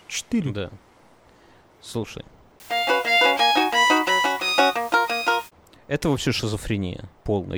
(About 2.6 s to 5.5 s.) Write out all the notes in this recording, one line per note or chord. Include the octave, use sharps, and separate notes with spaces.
A#3 F5
C#4 F#4 B4
A#3 F5
C#4 F#4 B4
A#3 G#5
D#4 F#4
A#3 B5
D#4 F#4
F#3 B5
C#4 F#4
F#3 D#6
C#4 F#4
A#3
F4 A#4
A#3 D#6
F4 A#4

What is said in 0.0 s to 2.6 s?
Четыре. Да. Слушай,